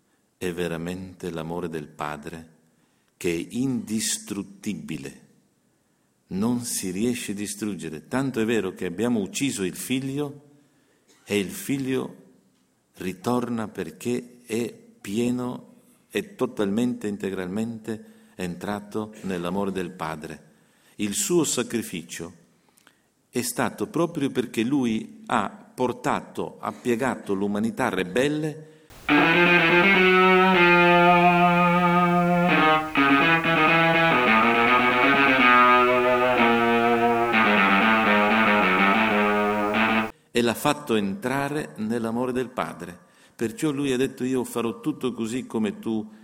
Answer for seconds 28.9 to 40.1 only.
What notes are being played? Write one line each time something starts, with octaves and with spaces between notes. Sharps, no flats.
D3
F3
E3
F3
F3
E3
F3
G3
F#3
F3
D#3
C#3
C#3
E3
E3
D#3
E3
E3
B2
A2
A#2
A#2
B2
B2
B2
C#3
C#3
C3
B2
A#2
A2
G#2
G2
G2
A2
G#2
A2
G#2
F#2
G2
A2
G#2
A2
A2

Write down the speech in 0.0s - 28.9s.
è veramente l'amore del Padre che è indistruttibile, non si riesce a distruggere. Tanto è vero che abbiamo ucciso il figlio e il figlio ritorna perché è pieno e totalmente, integralmente entrato nell'amore del Padre. Il suo sacrificio è stato proprio perché lui ha portato, ha piegato l'umanità rebelle